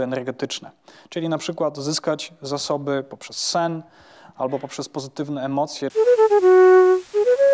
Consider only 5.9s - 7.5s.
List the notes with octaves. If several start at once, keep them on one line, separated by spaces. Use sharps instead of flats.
A4
B4
A4
G#4
F#4
G#4
B4
C#5